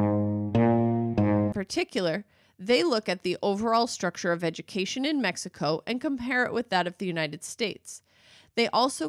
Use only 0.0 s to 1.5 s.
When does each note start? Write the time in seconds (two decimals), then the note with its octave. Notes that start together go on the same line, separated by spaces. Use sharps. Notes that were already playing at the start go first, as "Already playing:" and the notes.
Already playing: G#2
0.55 A#2
1.18 G#2